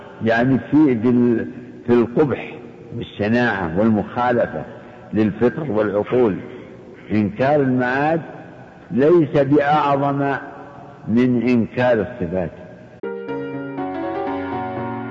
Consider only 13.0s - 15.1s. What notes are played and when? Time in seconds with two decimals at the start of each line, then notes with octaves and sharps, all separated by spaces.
13.03 G3 A#4
13.28 C#3 A#4
13.53 C#3
13.77 F#2 F#4
13.94 E4
14.03 C#4 F#4
14.15 G4
14.27 F#2
14.52 A#2 F#4
14.76 A#2 F#4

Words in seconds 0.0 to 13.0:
يعني في في القبح بالشناعة والمخالفة للفطر والعقول إنكار المعاد ليس بأعظم من إنكار الصفات.